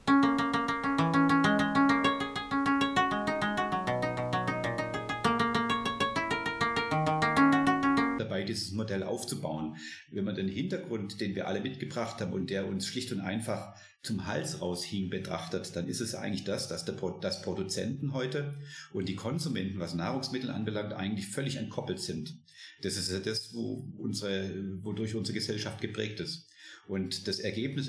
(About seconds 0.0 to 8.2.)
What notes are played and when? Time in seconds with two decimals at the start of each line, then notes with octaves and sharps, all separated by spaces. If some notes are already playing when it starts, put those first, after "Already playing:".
0.07 C#4
0.23 A#3
0.38 A#3
0.53 A#3
0.68 A#3
0.83 C#4
0.98 E3
1.14 C#4
1.29 C#4
1.44 G#3
1.59 G#3
1.75 C#4
1.89 A#3
2.04 C#5
2.20 G#4
2.36 G#4
2.51 C#4
2.66 C#4
2.81 C#5
2.96 F#4
3.11 G#3
3.27 D#4
3.42 G#3
3.57 F#4
3.72 F#3
3.87 B2
4.02 D#4
4.17 B2
4.33 F#3
4.47 D#4
4.64 A#2
4.78 D#4
4.94 G#4
5.09 G#4
5.24 A#3
5.39 A#3
5.54 A#3
5.70 C#5
5.85 C#5
6.00 C#5
6.16 E4
6.31 A#4
6.46 A#4
6.61 A#3
6.76 A#4
6.91 D#3
7.06 D#3
7.22 A#3
7.36 C#4
7.52 F#4
7.67 F#4
7.83 C#4
7.97 A#3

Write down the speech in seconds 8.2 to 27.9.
dabei, dieses Modell aufzubauen. Wenn man den Hintergrund, den wir alle mitgebracht haben und der uns schlicht und einfach zum Hals raushing, betrachtet, dann ist es eigentlich das, dass, der, dass Produzenten heute und die Konsumenten, was Nahrungsmittel anbelangt, eigentlich völlig entkoppelt sind. Das ist ja das, wo unsere, wodurch unsere Gesellschaft geprägt ist. Und das Ergebnis